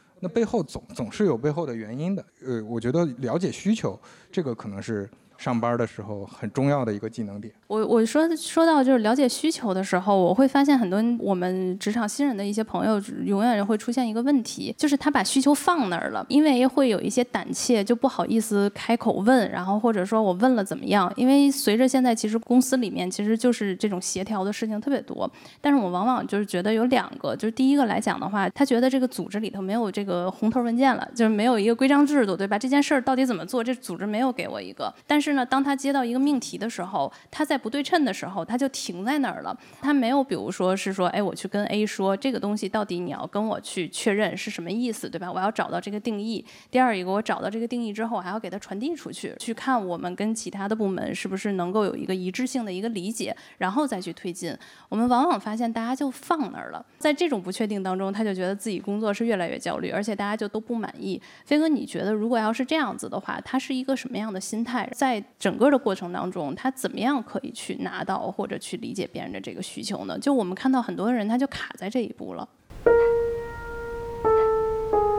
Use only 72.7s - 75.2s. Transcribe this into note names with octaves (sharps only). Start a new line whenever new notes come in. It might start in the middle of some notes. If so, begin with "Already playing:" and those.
A#4
A4
G#4